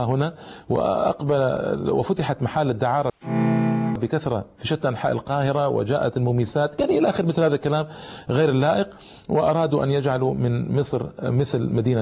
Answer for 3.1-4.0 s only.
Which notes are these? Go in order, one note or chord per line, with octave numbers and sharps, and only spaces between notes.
C3 E3 A3